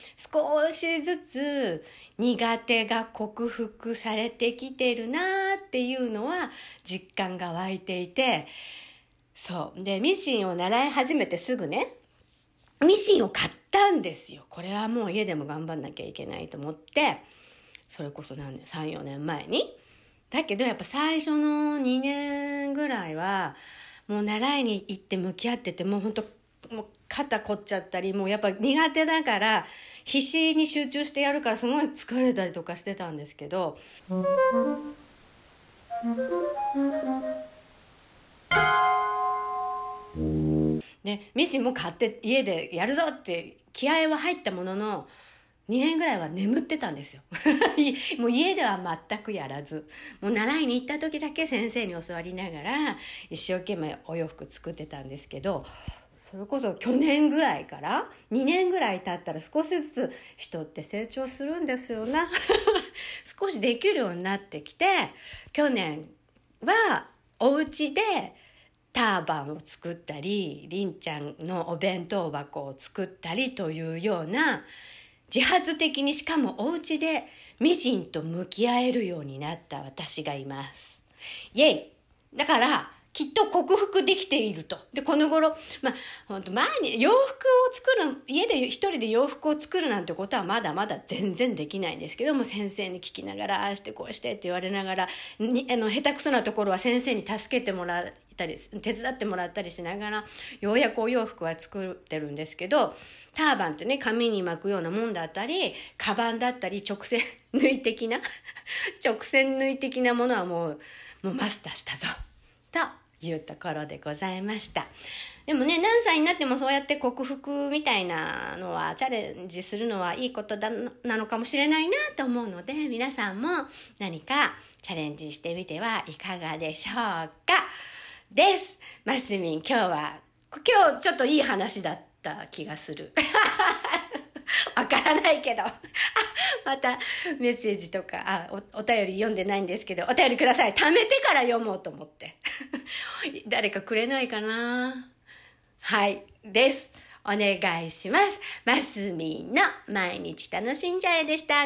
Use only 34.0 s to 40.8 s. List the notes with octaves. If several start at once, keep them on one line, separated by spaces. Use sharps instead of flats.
F#3
C#5
C5
A#3
D4
F5
A#3
C5
F4
D5
G#5
C#4
D#5
C4
D#5
G#4 F5 F#5 C6
D#2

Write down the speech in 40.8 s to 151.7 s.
で、ミシンも買って家でやるぞって気合は入ったものの、2年ぐらいは眠ってたんですよ。もう家では全くやらず、もう習いに行った時だけ先生に教わりながら、一生懸命お洋服作ってたんですけど、それこそ去年ぐらいから2年ぐらい経ったら少しずつ人って成長するんですよな。少しできるようになってきて、去年はお家でターバンを作ったり、りんちゃんのお弁当箱を作ったりというような自発的にしかもお家でミシンと向き合えるようになった私がいます。イェイだから、きっと克服できていると。で、この頃、まあ、本当前に洋服を作る、家で一人で洋服を作るなんてことはまだまだ全然できないんですけども、先生に聞きながら、ああしてこうしてって言われながら、にあの、下手くそなところは先生に助けてもらったり、手伝ってもらったりしながら、ようやくお洋服は作ってるんですけど、ターバンってね、髪に巻くようなもんだったり、カバンだったり、直線縫い的な、直線縫い的なものはもう、もうマスターしたぞ。というところでございました。でもね、何歳になってもそうやって克服みたいなのは、チャレンジするのはいいことだなのかもしれないなと思うので、皆さんも何かチャレンジしてみてはいかがでしょうか？です。マスミン、今日は、今日ちょっといい話だった気がする。わからないけど。またメッセージとか、あお、お便り読んでないんですけど、お便りください。貯めてから読もうと思って。誰かくれないかな？はい。です。お願いします。マスミの毎日楽しんじゃえでした。